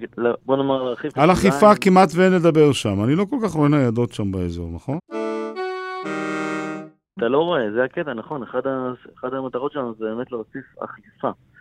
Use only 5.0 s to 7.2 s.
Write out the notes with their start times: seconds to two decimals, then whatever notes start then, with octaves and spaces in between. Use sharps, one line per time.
5.11 A3 D4 E4
5.56 F#4
6.04 D#3 F#3 G3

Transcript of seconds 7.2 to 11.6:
אתה לא רואה, זה הקטע, נכון, אחד המטרות שלנו זה באמת להוסיף אכיפה,